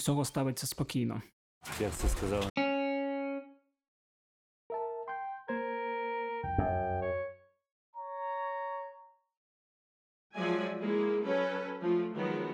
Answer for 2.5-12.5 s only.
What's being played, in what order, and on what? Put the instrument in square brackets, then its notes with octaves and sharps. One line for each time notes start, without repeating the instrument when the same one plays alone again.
[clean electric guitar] C#4
[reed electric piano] A#4 E5 A5
[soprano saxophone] G5 [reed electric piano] C6 G6
[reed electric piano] A#3 C5 G#6 [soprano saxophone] A#4
[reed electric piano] C2 F2 [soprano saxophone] G5
[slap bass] F#2
[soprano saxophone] C#5
[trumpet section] C#5 A#5
[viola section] F3 F#3 G#3 D5 E5 G#5
G#3 A#3 E4 G#4
F#3 C#4 A4 B4
F3 A3
D#3 F3 F#3 G#3 B3